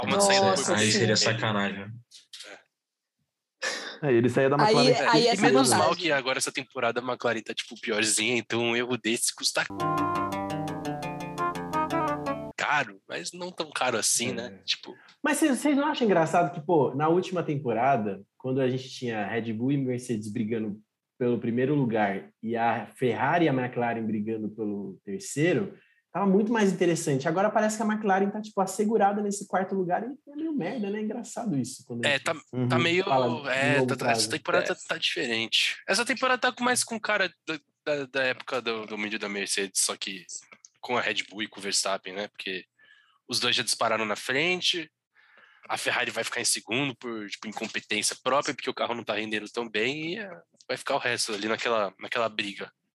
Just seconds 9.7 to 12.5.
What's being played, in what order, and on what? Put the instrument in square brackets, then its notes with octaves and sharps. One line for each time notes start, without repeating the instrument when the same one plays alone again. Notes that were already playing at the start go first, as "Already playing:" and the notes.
Already playing: [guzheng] G2 G3
[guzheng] D#3 [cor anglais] F4
[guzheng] G2
G2
G3
D#3
F2
D3
F3
F3
[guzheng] F2 [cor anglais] F4
[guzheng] F2
[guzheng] F2 [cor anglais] D#4
[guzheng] D3 [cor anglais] E4
[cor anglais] D#4
[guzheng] F2 [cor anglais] D4
[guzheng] A3 [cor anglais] C#4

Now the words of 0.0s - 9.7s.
alma saída Nossa, por Aí seria sacanagem. É, ele saía da Aí- McLaren. aí e essa menos vantagem. mal que agora essa temporada a McLaren tá, tipo, piorzinha, então um erro desse custa